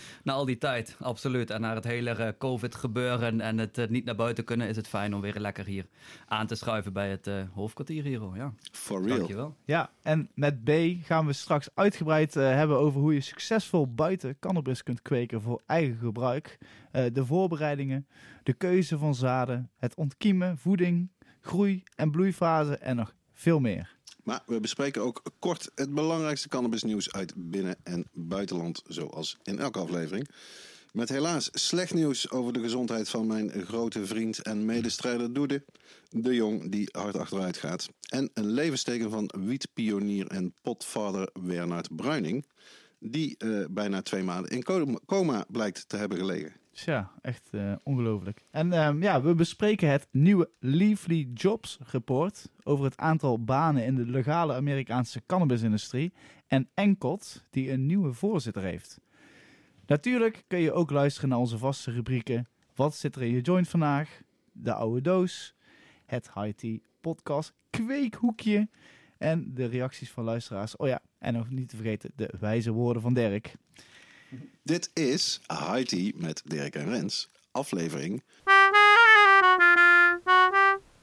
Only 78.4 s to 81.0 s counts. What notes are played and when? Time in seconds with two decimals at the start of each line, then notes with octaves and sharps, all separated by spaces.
78.48 G4
78.74 G#4
78.96 A#4
79.06 A4
79.16 G#4
79.25 G4
79.42 F#4
79.59 F4
79.76 F4
80.27 F#4
80.53 G4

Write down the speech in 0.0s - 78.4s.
Na al die tijd, absoluut. En na het hele eh, COVID-gebeuren en het eh, niet naar buiten kunnen, is het fijn om weer lekker hier aan te schuiven bij het eh, hoofdkwartier hier. Ja, For real. dankjewel. Ja, en met B gaan we straks uitgebreid hebben over hoe je succesvol buiten cannabis kunt kweken voor eigen gebruik. Eh, de voorbereidingen, de keuze van zaden, het ontkiemen, voeding, groei- en bloeifase en nog veel meer. Maar we bespreken ook kort het belangrijkste cannabisnieuws uit binnen- en buitenland, zoals in elke aflevering. Met helaas slecht nieuws over de gezondheid van mijn grote vriend en medestrijder Doede, de jong die hard achteruit gaat. En een levensteken van wietpionier en potvader Bernard Bruining, die eh, bijna twee maanden in coma blijkt te hebben gelegen. Tja, echt eh, ongelooflijk. En ehm, ja, we bespreken het nieuwe Leafly Jobs rapport over het aantal banen in de legale Amerikaanse cannabisindustrie en Enkot, die een nieuwe voorzitter heeft. Natuurlijk kun je ook luisteren naar onze vaste rubrieken Wat zit er in je joint vandaag? De oude doos, het High Tea podcast kweekhoekje en de reacties van luisteraars. Oh ja, en nog niet te vergeten de wijze woorden van Dirk. Dit is Tea met Dirk en Rens, aflevering